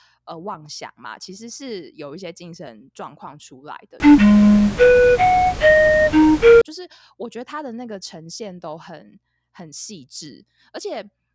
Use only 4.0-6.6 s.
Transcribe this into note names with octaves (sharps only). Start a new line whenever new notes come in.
D4
G#3
B4
F#5
D#5
D#4
A#4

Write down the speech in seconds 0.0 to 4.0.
呃妄想嘛，其实是有一些精神状况出来的。